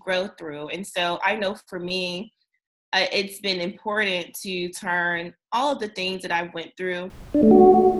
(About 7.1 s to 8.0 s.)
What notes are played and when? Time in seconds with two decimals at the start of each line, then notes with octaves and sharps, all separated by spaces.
7.34 D4
7.43 A3
7.51 F#4